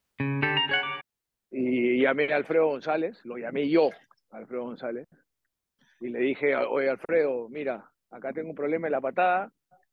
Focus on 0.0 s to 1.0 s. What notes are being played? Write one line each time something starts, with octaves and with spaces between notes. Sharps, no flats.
C#3
D3 G4 A4
A#5
G#4 C#5 F#5
D6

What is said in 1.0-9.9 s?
Y llamé a Alfredo González, lo llamé yo, Alfredo González, y le dije, oye Alfredo, mira, acá tengo un problema en la patada,